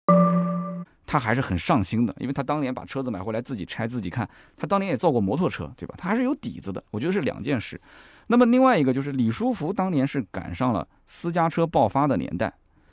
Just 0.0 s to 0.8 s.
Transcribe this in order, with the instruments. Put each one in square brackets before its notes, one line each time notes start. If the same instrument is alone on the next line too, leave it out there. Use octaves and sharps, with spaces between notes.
[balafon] F3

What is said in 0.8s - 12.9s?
他还是很上心的，因为他当年把车子买回来自己拆自己看，他当年也造过摩托车，对吧？他还是有底子的。我觉得是两件事。那么另外一个就是李书福当年是赶上了私家车爆发的年代，